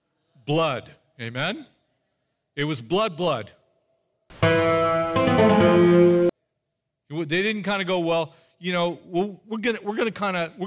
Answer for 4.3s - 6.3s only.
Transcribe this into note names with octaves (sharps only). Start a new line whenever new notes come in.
E3
C4
B3
A3
G#3
F3